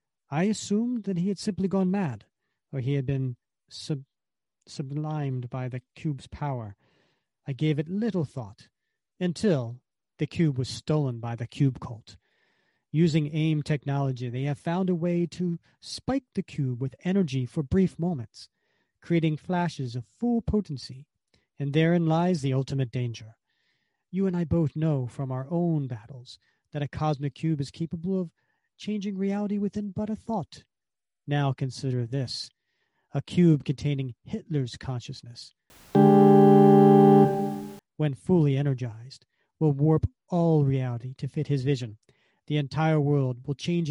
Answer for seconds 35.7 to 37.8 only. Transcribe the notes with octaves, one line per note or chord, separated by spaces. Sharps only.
D3 G#3 G4